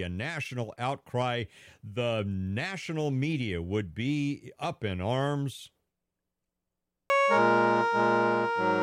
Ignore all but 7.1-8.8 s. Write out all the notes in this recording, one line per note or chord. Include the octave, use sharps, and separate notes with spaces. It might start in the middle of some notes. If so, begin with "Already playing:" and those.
Already playing: C#5
A#2 G#3 A#4
A#2 G#3
G#2 F#3